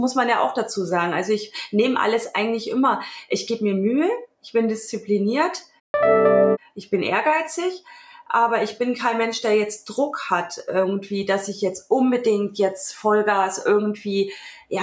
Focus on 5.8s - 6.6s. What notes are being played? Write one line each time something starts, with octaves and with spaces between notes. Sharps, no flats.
D5
C3 G3 D4 A4 E5
D5